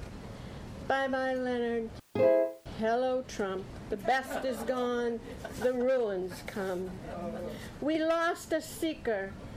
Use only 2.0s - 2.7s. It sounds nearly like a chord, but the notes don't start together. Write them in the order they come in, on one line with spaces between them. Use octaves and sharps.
G#4 C5 E4